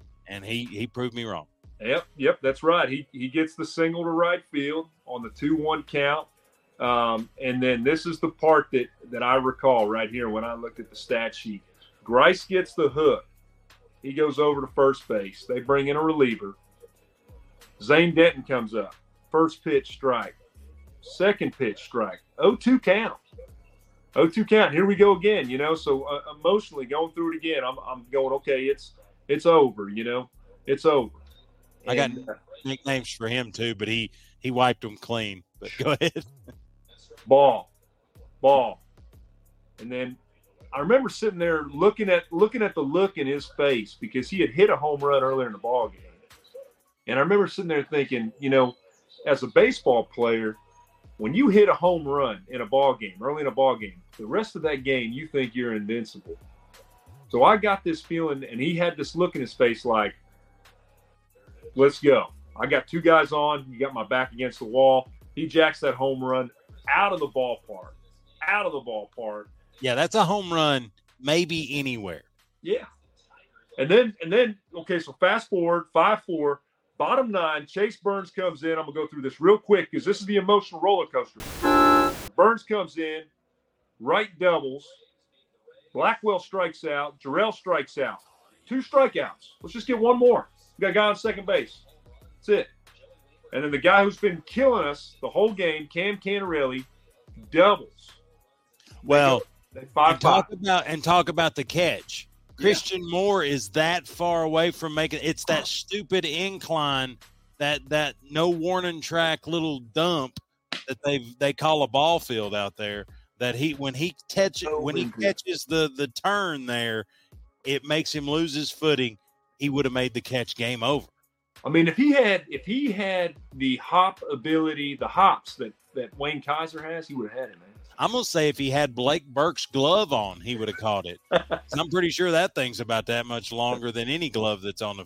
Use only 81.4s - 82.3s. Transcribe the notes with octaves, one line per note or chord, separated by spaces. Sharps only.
D#2 D4 F4 G#5 E6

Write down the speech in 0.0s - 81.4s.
and he he proved me wrong. Yep, yep, that's right. He he gets the single to right field on the two one count, um, and then this is the part that that I recall right here when I looked at the stat sheet. Grice gets the hook. He goes over to first base. They bring in a reliever. Zane Denton comes up. First pitch strike. Second pitch strike. 0-2 count. 0-2 count. Here we go again. You know, so uh, emotionally going through it again, I'm, I'm going. Okay, it's it's over. You know, it's over. I got uh, nicknames for him too, but he he wiped them clean. But go ahead. ball, ball, and then I remember sitting there looking at looking at the look in his face because he had hit a home run earlier in the ball game, and I remember sitting there thinking, you know, as a baseball player, when you hit a home run in a ball game, early in a ball game, the rest of that game you think you're invincible. So I got this feeling, and he had this look in his face like, let's go. I got two guys on. You got my back against the wall. He jacks that home run out of the ballpark. Out of the ballpark. Yeah, that's a home run, maybe anywhere. Yeah. And then, and then, okay, so fast forward, 5 4. Bottom nine, Chase Burns comes in. I'm going to go through this real quick because this is the emotional roller coaster.